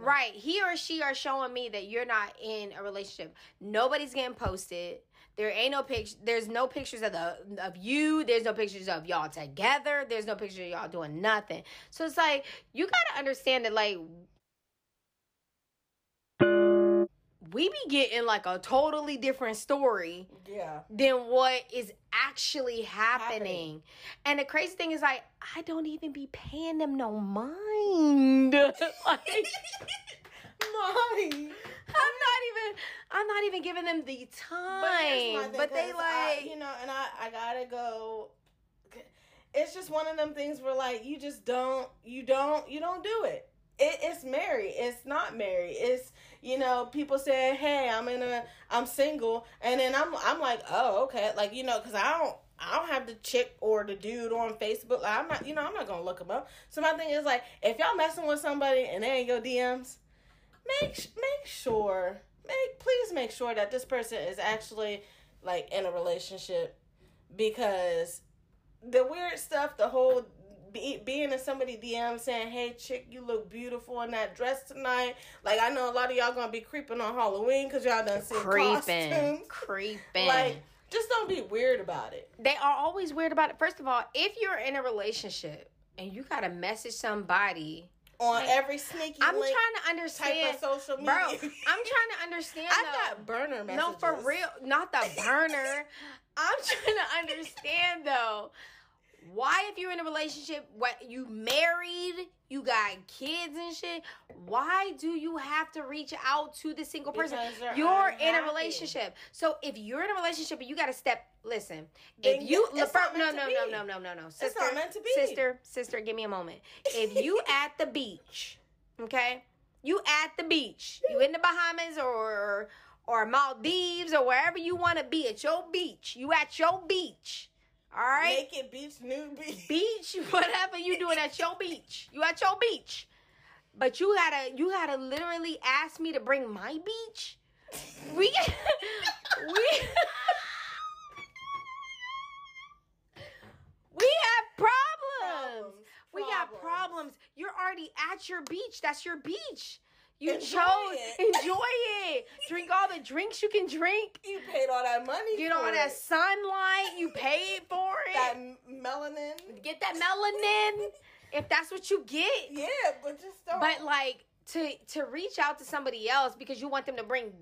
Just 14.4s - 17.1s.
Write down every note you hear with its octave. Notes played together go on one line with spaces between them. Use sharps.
G#3 F4 D5 F#6